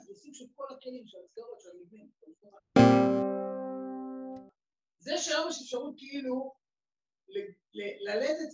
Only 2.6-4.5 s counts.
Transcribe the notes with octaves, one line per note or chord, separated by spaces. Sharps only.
A#2 G3 A#3 C4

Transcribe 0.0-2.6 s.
זה סוג של כל הכלים, של המסגרות, של המבנים.